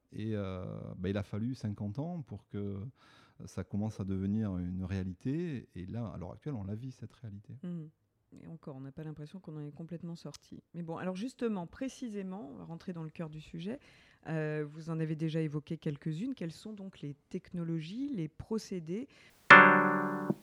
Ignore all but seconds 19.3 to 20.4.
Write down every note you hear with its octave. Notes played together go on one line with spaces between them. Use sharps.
D3 F#3 G3 D4 C5 C#5